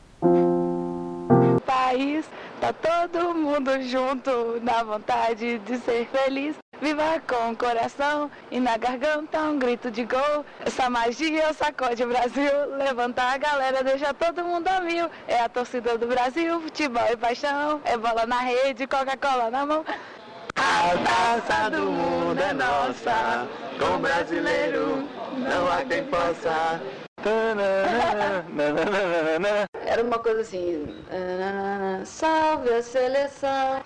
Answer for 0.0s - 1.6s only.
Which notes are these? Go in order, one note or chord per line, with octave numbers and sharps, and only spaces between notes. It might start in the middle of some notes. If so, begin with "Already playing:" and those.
F3 C4 F4
C3 F3 A#3 G4